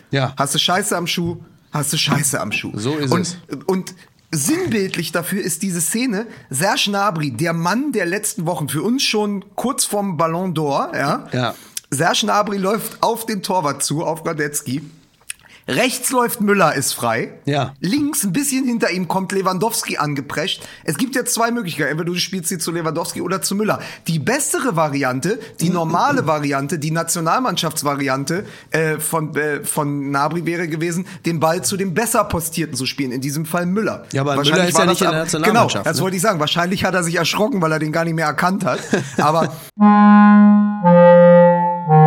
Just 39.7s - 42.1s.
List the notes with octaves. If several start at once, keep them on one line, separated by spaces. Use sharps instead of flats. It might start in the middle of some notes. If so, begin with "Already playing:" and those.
G#3
F3
D#3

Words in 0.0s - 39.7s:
Ja. Hast du Scheiße am Schuh, hast du Scheiße am Schuh. So ist und, es. Und sinnbildlich dafür ist diese Szene Serge Gnabry, der Mann der letzten Wochen, für uns schon kurz vorm Ballon d'Or, ja. Ja. Serge Gnabry läuft auf den Torwart zu, auf Radetzky, Rechts läuft Müller, ist frei. Ja. Links, ein bisschen hinter ihm, kommt Lewandowski angeprescht. Es gibt jetzt zwei Möglichkeiten. Entweder du spielst sie zu Lewandowski oder zu Müller. Die bessere Variante, die normale Variante, die Nationalmannschaftsvariante äh, von, äh, von Nabri wäre gewesen, den Ball zu dem besser postierten zu spielen. In diesem Fall Müller. Ja, aber Wahrscheinlich Müller ist war ja nicht in der Nationalmannschaft, Genau, das ne? wollte ich sagen. Wahrscheinlich hat er sich erschrocken, weil er den gar nicht mehr erkannt hat. Aber